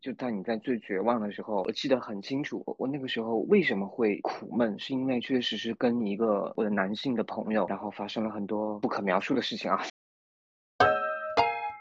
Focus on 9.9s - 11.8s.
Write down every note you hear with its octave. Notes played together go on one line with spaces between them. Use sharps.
G#4 C#5 D#5 F#5 E6 G6
A#4 F5 G#5 A#5 C7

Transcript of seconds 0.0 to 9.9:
就在你在最绝望的时候，我记得很清楚，我那个时候为什么会苦闷，是因为确实是跟一个我的男性的朋友，然后发生了很多不可描述的事情啊。